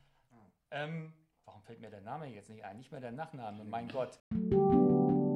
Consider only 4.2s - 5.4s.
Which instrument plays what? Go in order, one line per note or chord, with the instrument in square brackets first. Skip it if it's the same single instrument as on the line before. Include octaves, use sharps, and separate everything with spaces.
[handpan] F#3 A3
D3 G3 G4
F#3 B3 D4
D3
F#3 B3 D4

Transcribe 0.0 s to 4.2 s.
Ähm, warum fällt mir der Name jetzt nicht ein? Nicht mehr der Nachname, mein Gott.